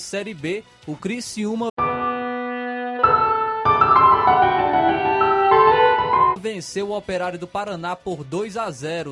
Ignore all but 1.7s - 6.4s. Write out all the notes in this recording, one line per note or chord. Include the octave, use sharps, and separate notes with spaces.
B3 D6
B4
A4 E6
A4 D6
G4 E6
G4 C6
A4 B5
G4 F#5
F#4 G5
D4 A5
E4 F#5
G4 G5
A5
E6
A4 C6
B4 A5
B5
F#4 C6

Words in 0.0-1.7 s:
Série B, o Criciúma